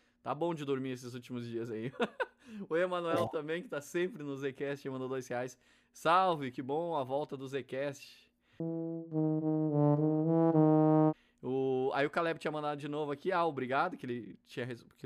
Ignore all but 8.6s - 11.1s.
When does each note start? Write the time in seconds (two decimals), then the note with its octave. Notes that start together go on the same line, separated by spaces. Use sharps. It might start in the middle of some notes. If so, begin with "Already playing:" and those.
Already playing: E3
9.12 D#3
9.41 D#3
9.70 D3
9.98 D#3
10.26 E3
10.53 D#3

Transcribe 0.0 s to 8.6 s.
tá bom de dormir esses últimos dias aí. o Emanuel também, que tá sempre no Zcast, mandou dois reais. Salve, que bom a volta do Zcast.